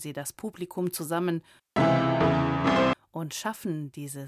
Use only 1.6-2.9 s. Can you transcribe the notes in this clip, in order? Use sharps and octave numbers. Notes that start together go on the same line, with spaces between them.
C#2 C3 E3 E5
E2 C#3 E3
C2 C3 E3
C5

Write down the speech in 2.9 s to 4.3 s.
und schaffen diese